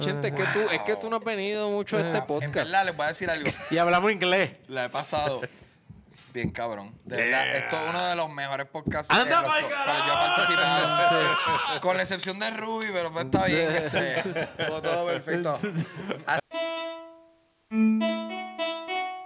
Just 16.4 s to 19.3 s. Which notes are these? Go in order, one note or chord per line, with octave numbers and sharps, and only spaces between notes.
E4
A3
E4
F#4
E4
F#4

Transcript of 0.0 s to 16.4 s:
gente. Es que tú, es que tú no has venido mucho a este En podcast. verdad, les voy a decir algo. Y hablamos inglés. La he pasado bien cabrón. De verdad, esto es uno de los mejores podcasts ¡Anda en los cuales yo he participado. Con la excepción de Ruby, pero pues está bien. Este, todo, todo perfecto. Ha